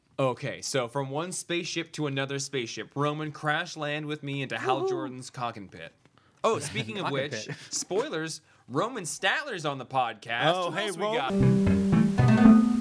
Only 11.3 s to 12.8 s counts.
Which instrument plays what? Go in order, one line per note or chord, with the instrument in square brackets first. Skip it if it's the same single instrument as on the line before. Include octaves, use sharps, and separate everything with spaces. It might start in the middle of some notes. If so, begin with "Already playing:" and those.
Already playing: [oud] G3
[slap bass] C3 E3
F#2
E3 A3
[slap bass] B2 [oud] B3
[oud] A3
B3
[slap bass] A3 C4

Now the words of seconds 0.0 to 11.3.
Okay, so from one spaceship to another spaceship, Roman crash land with me into Hal Jordan's cockin pit. Oh, speaking of which, spoilers. Roman Statler's on the podcast. Oh, Who hey, else we got?